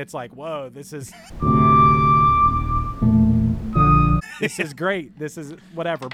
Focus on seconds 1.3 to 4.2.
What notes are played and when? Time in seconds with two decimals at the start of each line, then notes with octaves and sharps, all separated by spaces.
1.42 D2 A2 C3 D6
2.44 D#1
3.01 E1 A#2 A3
3.75 A#1 D3 F3 D#6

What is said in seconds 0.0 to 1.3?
it's like, whoa, this is